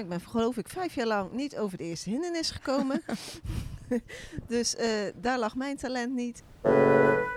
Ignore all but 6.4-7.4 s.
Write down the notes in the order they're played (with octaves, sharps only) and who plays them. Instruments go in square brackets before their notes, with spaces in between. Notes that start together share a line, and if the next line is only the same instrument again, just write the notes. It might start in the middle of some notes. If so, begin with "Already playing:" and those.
[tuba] F#1 [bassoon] A2 [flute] B4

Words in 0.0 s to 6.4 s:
Ik ben geloof ik vijf jaar lang niet over de eerste hindernis gekomen. dus daar lag mijn talent niet.